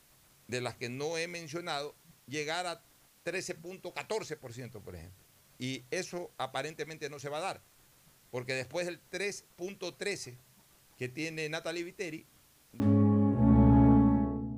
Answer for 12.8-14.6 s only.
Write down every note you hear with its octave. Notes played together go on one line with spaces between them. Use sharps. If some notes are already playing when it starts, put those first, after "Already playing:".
Already playing: G#2 G#3 C#4
C#2 B2 A3 C#4